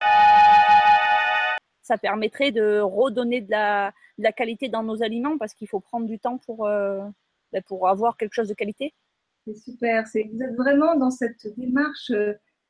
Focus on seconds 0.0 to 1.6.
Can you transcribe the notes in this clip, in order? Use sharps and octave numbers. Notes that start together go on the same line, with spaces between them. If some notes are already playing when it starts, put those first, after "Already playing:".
D#5 F#5 G#5 A5